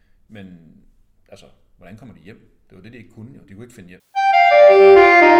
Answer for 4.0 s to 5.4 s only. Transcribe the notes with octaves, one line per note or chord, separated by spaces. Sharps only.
G5
F5
D5
G4
F4
D#4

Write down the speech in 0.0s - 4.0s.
Men altså, hvordan kommer de hjem? Det var det, de ikke kunne jo. De kunne ikke finde hjem.